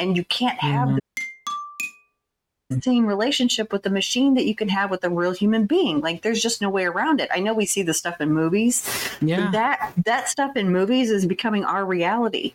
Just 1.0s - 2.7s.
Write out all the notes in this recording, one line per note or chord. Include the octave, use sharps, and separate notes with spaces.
C7
D6
D#7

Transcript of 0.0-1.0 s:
And you can't have mm-hmm.